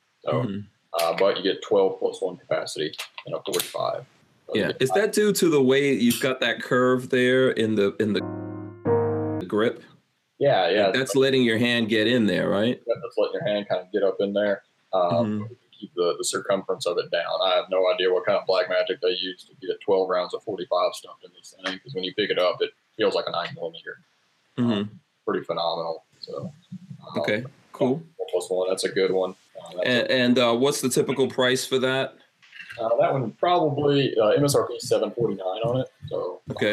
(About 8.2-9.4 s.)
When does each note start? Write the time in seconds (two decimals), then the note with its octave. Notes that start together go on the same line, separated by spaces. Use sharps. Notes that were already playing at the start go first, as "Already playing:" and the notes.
Already playing: G#2 F#3 C4 D#4 F4
8.85 G#2 D#3 A#3 D#4